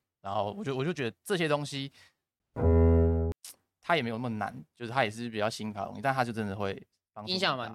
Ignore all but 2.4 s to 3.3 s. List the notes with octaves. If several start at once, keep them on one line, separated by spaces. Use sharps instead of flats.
E2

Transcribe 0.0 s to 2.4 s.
然后我就我就觉得这些东西，